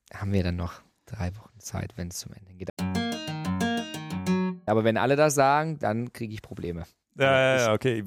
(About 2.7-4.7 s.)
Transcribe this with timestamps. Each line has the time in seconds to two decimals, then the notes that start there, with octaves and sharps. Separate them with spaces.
2.79 F#2
2.95 A#3
3.12 D#4
3.27 D#3
3.45 F#2
3.61 A#3
3.77 D#4
3.94 D#3
4.10 F#2
4.26 F#3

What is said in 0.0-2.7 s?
haben wir dann noch drei Wochen Zeit, wenn es zum Ende geht.